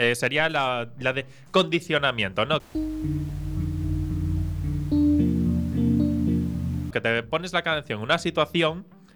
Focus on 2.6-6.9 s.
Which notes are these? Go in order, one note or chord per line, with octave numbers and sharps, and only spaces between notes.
G1 D#4
F2 D3
G1
F2 D3
G1
F2 D3
G1
F2 D3
E2 D4
C3 F3 A#3
E2
C3 F3 A#3
E2 D4
C3 F3 A#3
E2